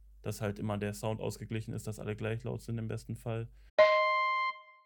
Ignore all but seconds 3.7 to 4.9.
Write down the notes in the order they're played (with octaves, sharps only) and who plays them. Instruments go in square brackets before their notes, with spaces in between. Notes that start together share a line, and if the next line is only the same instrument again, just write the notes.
[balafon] D#5 [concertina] C6